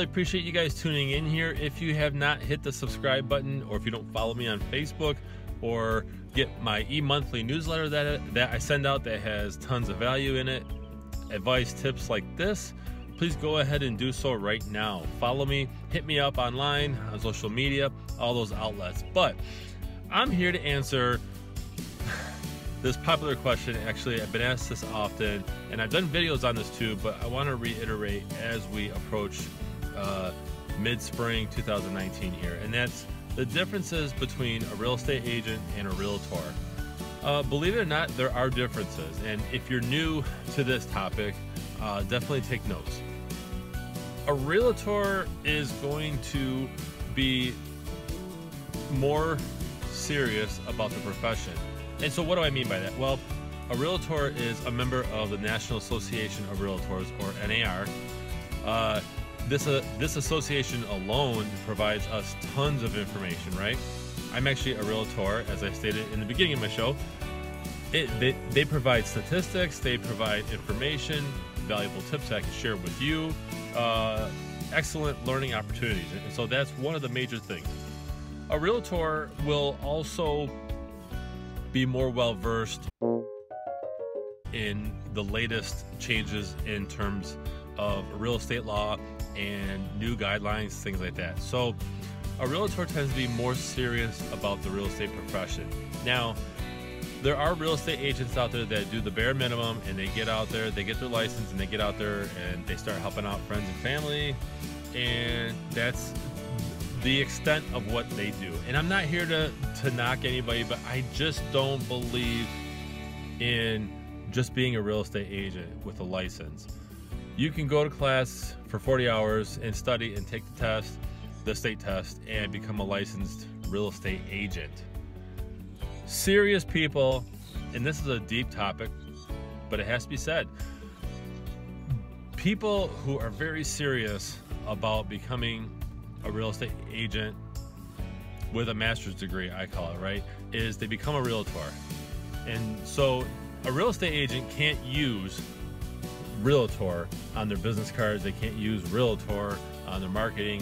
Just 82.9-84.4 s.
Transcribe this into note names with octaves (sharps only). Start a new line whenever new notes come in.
A#2 G#4 C5
D#5 F#5
C#5 F5
C5 D#5
A#4 C#5
G#4 C5